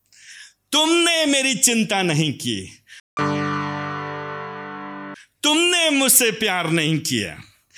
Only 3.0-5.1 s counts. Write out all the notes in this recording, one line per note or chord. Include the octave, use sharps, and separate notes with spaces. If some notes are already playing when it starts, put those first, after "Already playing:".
G2 D3 D6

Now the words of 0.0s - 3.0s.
तुमने मेरी चिंता नहीं की।